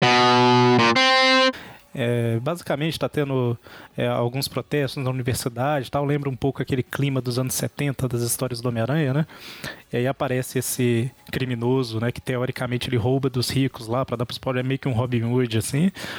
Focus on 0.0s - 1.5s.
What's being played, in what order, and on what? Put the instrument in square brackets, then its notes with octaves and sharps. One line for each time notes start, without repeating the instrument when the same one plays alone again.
[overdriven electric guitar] B2
A#2
C4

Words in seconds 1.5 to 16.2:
É, basicamente está tendo é, alguns protestos na universidade tal, lembra um pouco aquele clima dos anos 70 das histórias do Homem-Aranha, né? E aí aparece esse criminoso, né, que teoricamente ele rouba dos ricos lá para dar para os pobres, é meio que um Robin Hood assim.